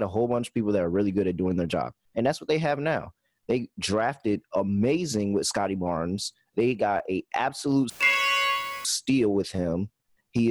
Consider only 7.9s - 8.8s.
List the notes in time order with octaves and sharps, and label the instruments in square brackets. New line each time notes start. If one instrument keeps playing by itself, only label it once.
[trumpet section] B4 C#5 [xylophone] C7 E7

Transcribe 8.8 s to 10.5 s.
steal with him. He